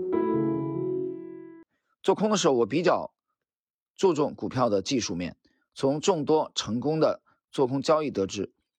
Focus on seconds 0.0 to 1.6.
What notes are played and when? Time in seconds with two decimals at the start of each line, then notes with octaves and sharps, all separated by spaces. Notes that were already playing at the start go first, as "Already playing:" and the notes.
Already playing: F#3
0.13 A3 E4
0.34 C#3
0.54 C#3
0.75 F#3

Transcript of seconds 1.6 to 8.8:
做空的时候，我比较注重股票的技术面。从众多成功的做空交易得知，